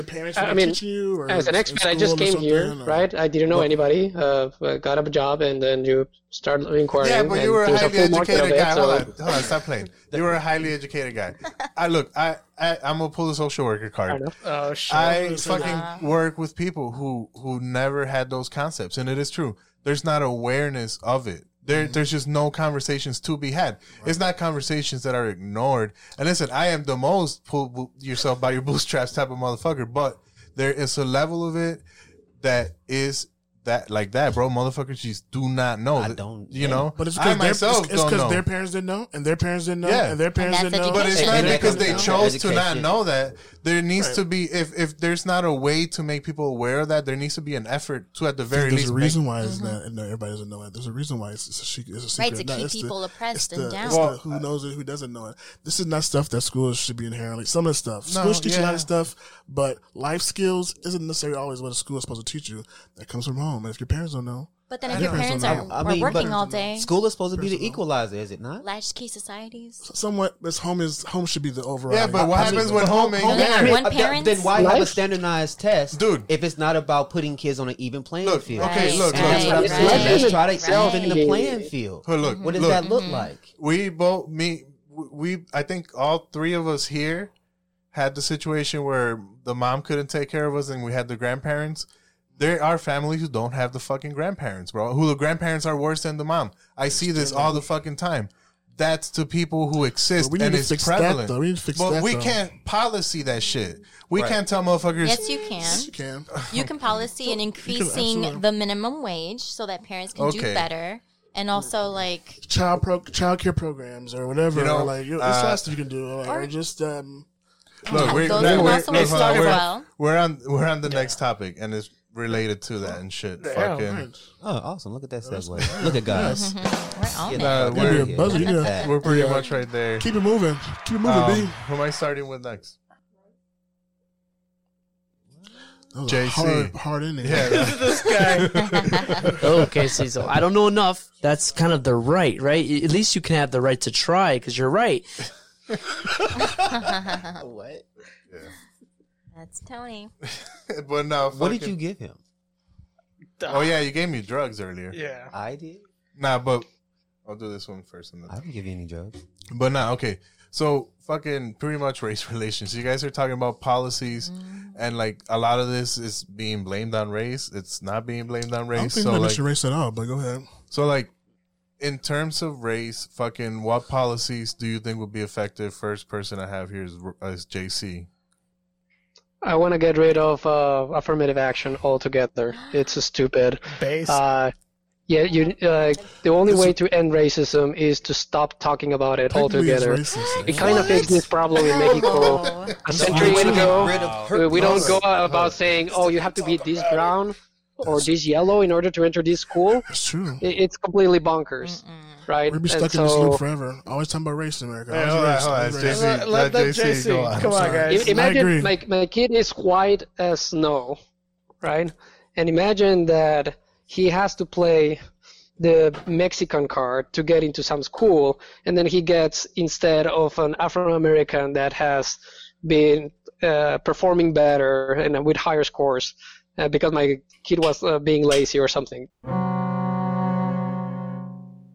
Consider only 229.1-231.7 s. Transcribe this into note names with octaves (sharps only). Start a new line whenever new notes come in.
C3 F#3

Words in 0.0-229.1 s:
your parents I were mean, teaching you, or as an in expert, I just school or came here, something, or- right? I didn't know anybody. Uh, uh, got up a job, and then you start inquiring. yeah, but and you were a there's highly full market educated of it, guy. so- Hold on, hold on, stop playing. You were a highly educated guy. I look, I, I, I'm gonna pull the social worker I card. know. Oh shit! I fucking work with people who who never had those concepts, and it is true. There's not awareness of it. There, mm-hmm. there's just no conversations to be had. It's not conversations that are ignored. And listen, I am the most pull yourself by your bootstraps type of motherfucker, but there is a level of it that is that like that, bro. Motherfuckers just do not know. I don't- you know. But it's because their, it's, it's don't 'cause know. their parents didn't know, and their parents didn't know, Yeah. and their parents that's didn't know. But it's not And because they chose to not know that. There needs Right. to be if if there's not a way to make people aware of that, there needs to be an effort to at the very There's least a make- reason why it's mm-hmm. not, and everybody doesn't know it. There's a reason why it's, it's a, secret- it's a secret. Right, to No, keep it's the- people oppressed it's and the- down. Well, the who knows it, who doesn't know it. This is not stuff that schools should be inherently. Some of the stuff No, schools teach a lot of stuff, but life skills isn't necessarily always what a school is supposed to teach you. That comes from home, and if your parents don't know, But then if your parents are, I are mean, working but all day, School is supposed to be the Personal. equalizer, is it not? latchkey societies. somewhat, this home is home should be the overall. Yeah, but what I mean, happens when but home home- ain't Don't they have there? one Uh, th- parent? Then why have a Life- standardized test, Dude. If it's not about putting kids on an even playing Look, field. okay, Right, look, And that's what I'm right, saying. right, Let's try to right. even the playing field. But look, What does look, that look like? we both me we I think all three of us here had the situation where the mom couldn't take care of us and we had the grandparents. There are families who don't have the fucking grandparents, bro. Who the grandparents are worse than the mom. I see this all the fucking time. That's to people who exist But we need and to it's fix that, prevalent. though. We need to fix but that, we though. can't policy that shit. We Right. can't tell motherfuckers. Yes, you can. you can. You can policy in increasing the minimum wage so that parents can do Okay. better, and also like child pro child care programs or whatever. You know, or like you know, uh, there's a lot of you can do, or, or- or just um, Look, we're, Those we're, we're, also look, work hold on, we're- well. we're on we're on the next topic and it's related to that and shit. Fucking, right. Oh, awesome! Look at that segue. Look at guys. we're on Get it. The fuck we're- outta here. buzzer, Look at know. that. we're pretty Yeah. much right there. keep it moving, keep it moving, Um, B. who am I starting with next? That was a JC. hard, hard ending. Yeah, this guy. okay, see, so I don't know enough. That's kind of the right, right? At least you can have the right to try because you're right. what? That's Tony. but no. What did you give him? Oh yeah, you gave me drugs earlier. Yeah. I did. Nah, but I'll do this one first. And then I didn't give you any drugs. But nah, okay. So fucking pretty much race relations. You guys are talking about policies, Mm. and like a lot of this is being blamed on race. It's not being blamed on race. I don't race. think So so like, race at all, but go ahead. so like, in terms of race, fucking, what policies do you think would be effective? First person I have here is, is JC. I want to get rid of uh, affirmative action altogether. It's stupid. Base. Uh, yeah, you. Uh, the only way to end racism is to stop talking about it altogether. racist. It kind of fixed this problem in Mexico a century way ago. rid of her we don't go about saying, "Oh, you have to be this brown or this yellow in order to enter this school." It's true. It, it's completely bonkers, right? We'd be And stuck in this so- loop forever. Always talking about race in America. Hey, Always hold on, race, hold on. race. JC. Let, let Let JC JC. go on. Come on, guys. I- Imagine my, my kid is white as snow, right? And imagine that he has to play the Mexican card to get into some school, and then he gets instead of an Afro American that has been uh, performing better and with higher scores uh, because my kid was uh, being lazy or something.